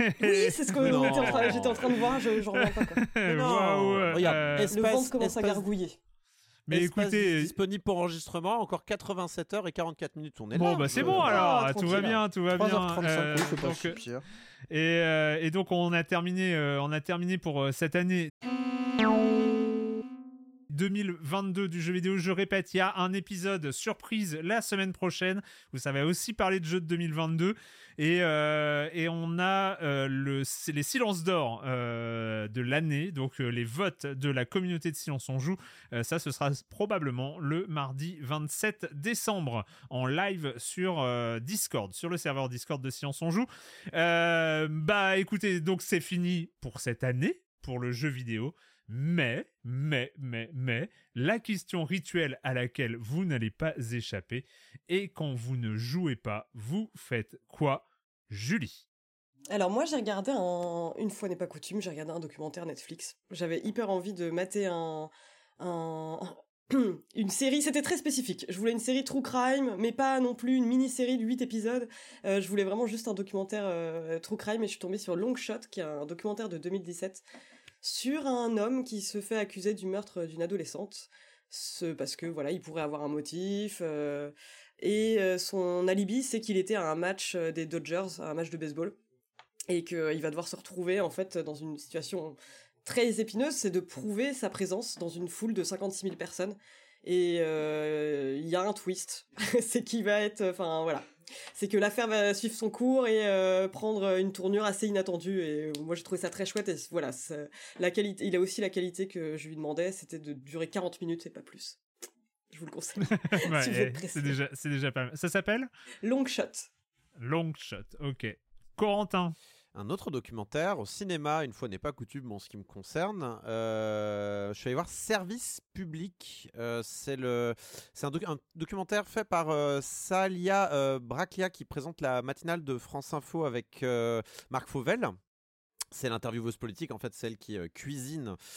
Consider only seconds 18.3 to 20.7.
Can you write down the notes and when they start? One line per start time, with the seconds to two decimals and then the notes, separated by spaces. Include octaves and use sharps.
18.42 B3 C4
18.99 A3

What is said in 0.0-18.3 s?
c'est ce que j'étais en train de voir, je, ne reviens pas. Quoi. non, Regarde, euh, le ventre commence à gargouiller. Mais écoutez, disponible pour enregistrement, encore 87 heures et 44 minutes. On est bon, là. bah c'est bon alors, tout va bien, tout va bien. 3h35, euh, donc, pire. Et, euh, et, donc on a terminé, euh, on a terminé pour euh, cette année